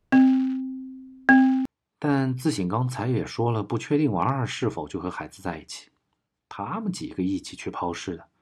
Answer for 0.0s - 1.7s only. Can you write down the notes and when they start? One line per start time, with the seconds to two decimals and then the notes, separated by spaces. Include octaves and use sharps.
0.12 C4
1.29 C4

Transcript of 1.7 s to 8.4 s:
但自省刚才也说了，不确定王二是否就和海子在一起。他们几个一起去抛尸的，